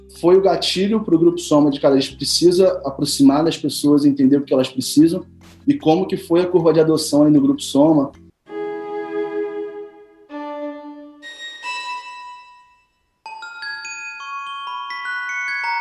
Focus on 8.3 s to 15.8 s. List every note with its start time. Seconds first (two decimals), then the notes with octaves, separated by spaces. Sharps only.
8.48 E4 G#4
10.29 D4
11.23 A#6
11.63 B5 E7
13.26 A5
13.42 F6
13.62 G#6
13.85 D#7
14.20 C#6
14.47 G7
14.67 B5
14.90 B6
15.05 F#6
15.29 C#7
15.48 G#6
15.64 A#5